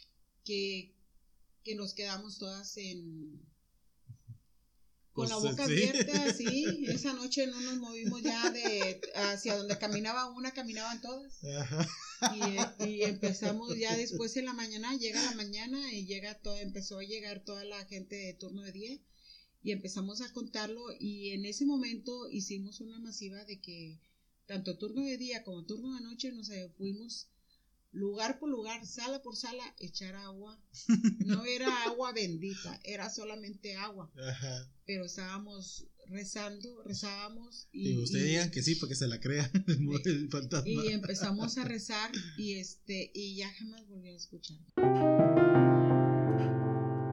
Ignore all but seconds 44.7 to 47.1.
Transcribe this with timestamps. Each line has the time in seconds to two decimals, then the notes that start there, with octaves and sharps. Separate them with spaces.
44.77 F#4
44.83 C3 G4
45.01 D#4
45.19 D#3 E4
45.37 F4
45.55 C3
45.90 C3
46.26 A2
46.62 A2